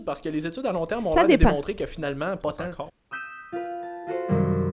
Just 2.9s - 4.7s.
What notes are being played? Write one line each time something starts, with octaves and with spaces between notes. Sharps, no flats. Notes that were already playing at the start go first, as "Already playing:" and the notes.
D#6 E6 G6 B6 D#7 E7
F4 B4
A5
F4 F#4 A4 C5
F#2 C3 D#3 G3 A#3 D4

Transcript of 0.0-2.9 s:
Parce que les études à long terme ont démontrer que finalement, pas tant.